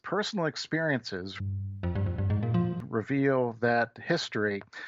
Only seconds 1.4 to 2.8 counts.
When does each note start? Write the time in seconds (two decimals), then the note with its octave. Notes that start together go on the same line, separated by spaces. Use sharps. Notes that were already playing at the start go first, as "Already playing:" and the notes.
Already playing: G2
1.83 F2
1.95 G2
2.06 F2
2.18 G2
2.30 G#2
2.43 A#2
2.54 F3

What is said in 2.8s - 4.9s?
reveal that history,